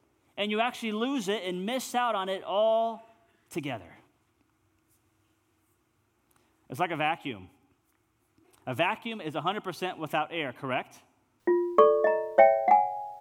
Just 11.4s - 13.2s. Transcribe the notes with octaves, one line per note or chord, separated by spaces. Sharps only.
F4
A4 D5 C#6
D#5 A#5
C#5 E5 G5
F#5 G#5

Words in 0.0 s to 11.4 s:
and you actually lose it and miss out on it all together. It's like a vacuum. A vacuum is 100% without air, correct?